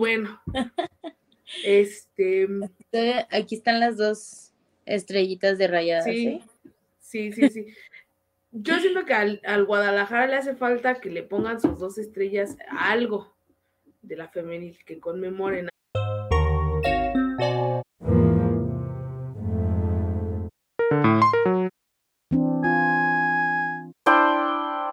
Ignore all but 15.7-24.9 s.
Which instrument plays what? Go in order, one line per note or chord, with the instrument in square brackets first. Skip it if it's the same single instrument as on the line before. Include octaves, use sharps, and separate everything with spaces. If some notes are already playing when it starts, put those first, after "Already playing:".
[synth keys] G#2 C5 E6
D#2 D3 D#3 A#4 C#6 A#6
G#1 F#4 C#5 F5 A#6 E7
C4
B2 F#4 C5 D5 G#5
[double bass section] E2 G#2 E3 F3 A#3
C3
F2 G#2 A3
[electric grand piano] A#4
D3
A2
C6
A#4
F#3
[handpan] E3 C4 D4
[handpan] F4 [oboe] G#5
[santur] D4 E4 C5 G5